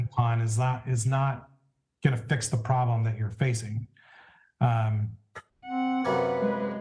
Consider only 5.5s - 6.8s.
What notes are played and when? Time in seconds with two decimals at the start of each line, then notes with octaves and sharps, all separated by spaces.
5.66 C4 F#5
6.05 F#2 C3 A#3 B4
6.39 G#3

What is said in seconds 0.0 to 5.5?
right. upon is not is not going to fix the problem that you're facing. Um,